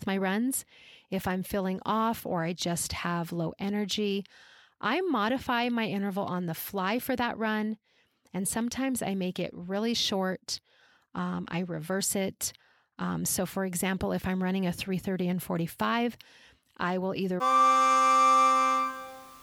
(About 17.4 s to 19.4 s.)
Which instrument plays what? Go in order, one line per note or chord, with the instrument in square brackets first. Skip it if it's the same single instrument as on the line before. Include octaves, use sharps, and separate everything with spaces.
[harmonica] C4 D6